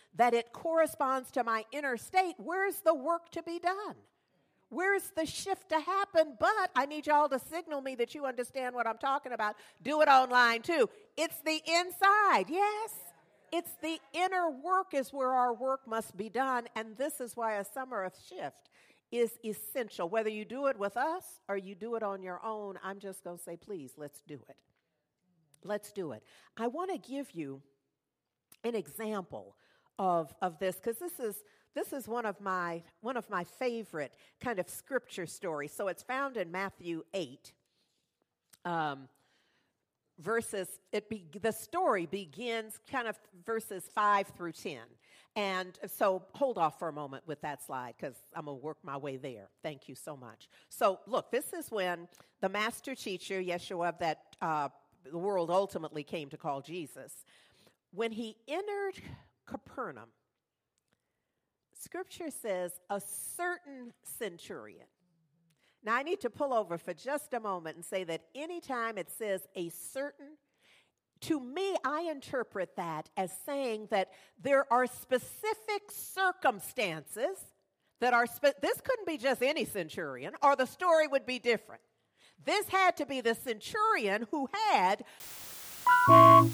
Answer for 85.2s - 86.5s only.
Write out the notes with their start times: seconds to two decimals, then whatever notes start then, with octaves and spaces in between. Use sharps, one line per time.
85.87 B5 F6 F#6
86.08 A#2 C#4 E4 E5 C6 C#6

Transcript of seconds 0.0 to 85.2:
that it corresponds to my inner state, where's the work to be done? Where's the shift to happen? But I need y'all to signal me that you understand what I'm talking about. Do it online too. It's the inside, yes. It's the inner work is where our work must be done. And this is why a summer of shift is essential. Whether you do it with us or you do it on your own, I'm just going to say, please, let's do it. Let's do it. I want to give you an example of, of this because this is this is one of my one of my favorite kind of scripture stories. So it's found in Matthew eight. Um, verses it be, the story begins kind of verses 5 through 10 and so hold off for a moment with that slide because i'm going to work my way there thank you so much so look this is when the master teacher yeshua that uh, the world ultimately came to call jesus when he entered capernaum scripture says a certain centurion now, I need to pull over for just a moment and say that anytime it says a certain, to me, I interpret that as saying that there are specific circumstances that are, spe- this couldn't be just any centurion, or the story would be different. This had to be the centurion who had